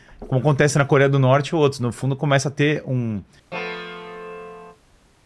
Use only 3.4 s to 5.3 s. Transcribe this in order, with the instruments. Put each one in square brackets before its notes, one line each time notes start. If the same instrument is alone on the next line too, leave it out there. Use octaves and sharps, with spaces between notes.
[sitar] F3 A3 B3